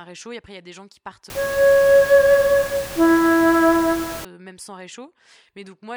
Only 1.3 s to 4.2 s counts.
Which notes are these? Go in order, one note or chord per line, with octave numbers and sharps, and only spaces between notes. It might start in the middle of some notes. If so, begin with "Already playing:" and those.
C#5
E4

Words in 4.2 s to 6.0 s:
même sans réchaud. Mais donc moi,